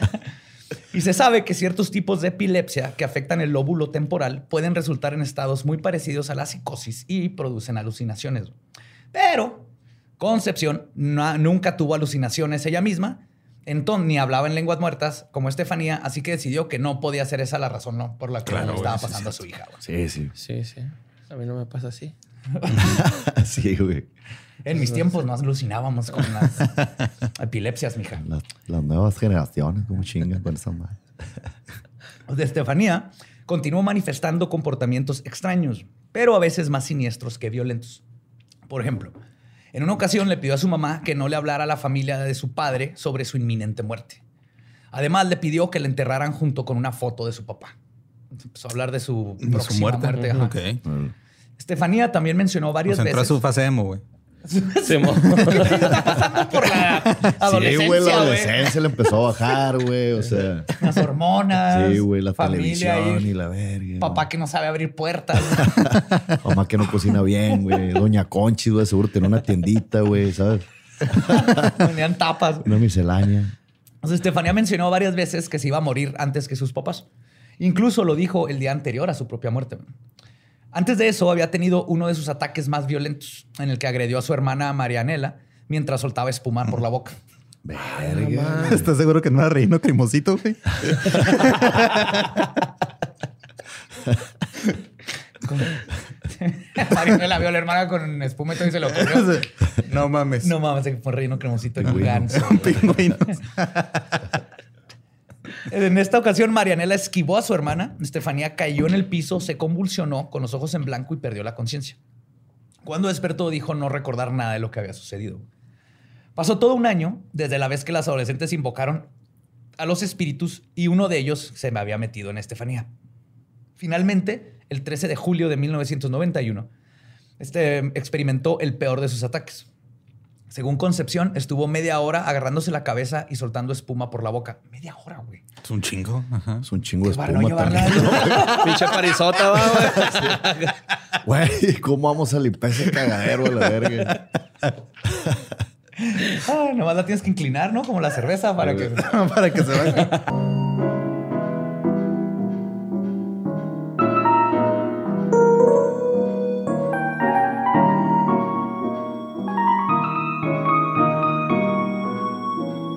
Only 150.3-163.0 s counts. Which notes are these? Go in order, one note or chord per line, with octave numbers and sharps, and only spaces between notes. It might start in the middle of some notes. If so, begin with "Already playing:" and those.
Already playing: C#3 G3 B3 D#4 A#5
B2 G#3 C#4 E4
E3 G#3 B3 E4
E3 G3 B3 E4
A#2 G3 A#3 E4
G3 C#4 E4
D#3 G#3 C#4 E4
A#2 G#3 C#4 E4 E6
E6
A#5
A#2 G#3 B3 D#4
E3 G3 B3 E4
A#4
B2 A#3 D#4 B4
C#5
B4
G3 A#3 D#4
D#3 A#3 E4 C#5
G5
B2 A#3 C#4 A#5
G#5
G5
G#5
B5
D#3 G3 A#3 C#4 E4 A#5
B2 A#3 C#4 E4 C#6
B2 A#3 D#4
G3 B3 E4
G#5
A#5
B5
C#6
D#3 A#3 E4 D#6
E6
D#6
D#3 G#3 C#4 E4 C#6
C#6
D#6
D#3 A#3 D#4 D#6
D#6
B2 G3 A#3 D#4 C#6
A#2 G#3 B3
E3 A#3 C#4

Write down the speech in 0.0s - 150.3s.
Y se sabe que ciertos tipos de epilepsia que afectan el lóbulo temporal pueden resultar en estados muy parecidos a la psicosis y producen alucinaciones. Pero Concepción no- nunca tuvo alucinaciones ella misma, entonces ni hablaba en lenguas muertas como Estefanía, así que decidió que no podía ser esa la razón ¿no? por la que Claro, le estaba güey, sí, pasando a sí. su hija. güey. Sí, sí. Sí, sí. A mí no me pasa así. Sí, güey. En mis tiempos no alucinábamos con las epilepsias, mija. Las, las nuevas generaciones, como chingan con esa madre. de Estefanía continuó manifestando comportamientos extraños, pero a veces más siniestros que violentos. Por ejemplo, en una ocasión le pidió a su mamá que no le hablara a la familia de su padre sobre su inminente muerte. Además, le pidió que le enterraran junto con una foto de su papá. Empezó a hablar de su, De su próxima muerte. ajá. Ok. Estefanía también mencionó varias Pues entró a veces. su fase emo, güey. Se mo- está pasando por la adolescencia, sí, güey, la adolescencia le empezó a bajar, güey. O sea, Las hormonas. sí, güey, la televisión y y la verga. Papá que no sabe abrir puertas. Mamá que no cocina bien, güey. Doña Conchi, güey, seguro tenía una tiendita, güey, ¿sabes? Ponían tapas. Una miscelánea. Entonces, Estefanía mencionó varias veces que se iba a morir antes que sus papás. Incluso lo dijo el día anterior a su propia muerte. Antes de eso, había tenido uno de sus ataques más violentos, en el que agredió a su hermana Marianela mientras soltaba espuma por la boca. Verga. ¿Estás seguro que no era reino cremosito, güey? Marianela vio a la hermana con espuma y todo y se lo comió. no mames. No mames, fue reino cremosito y un Pingüino. ganso. Pingüinos. En esta ocasión, Marianela esquivó a su hermana. Estefanía cayó en el piso, se convulsionó con los ojos en blanco y perdió la conciencia. Cuando despertó, dijo no recordar nada de lo que había sucedido. Pasó todo un año desde la vez que las adolescentes invocaron a los espíritus y uno de ellos se me había metido en Estefanía. Finalmente, el 13 de julio de 1991, este experimentó el peor de sus ataques. Según Concepción, estuvo media hora agarrándose la cabeza y soltando espuma por la boca. Media hora, güey. Es un chingo. Ajá. Es un chingo de Para no espuma llevarla también. Pinche parisota, güey. Güey, ¿cómo vamos a limpiar ese cagadero a la verga? Ah, nomás la tienes que inclinar, ¿no? Como la cerveza para que... Para que se vaya.